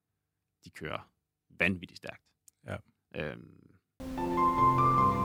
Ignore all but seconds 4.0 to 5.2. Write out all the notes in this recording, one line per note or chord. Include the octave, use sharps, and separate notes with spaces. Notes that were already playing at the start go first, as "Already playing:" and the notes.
Already playing: C4
F3 A5
C6
F1 C6
D6
G2 C6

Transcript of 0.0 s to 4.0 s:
De kører vanvittigt stærkt. Ja. Øhm,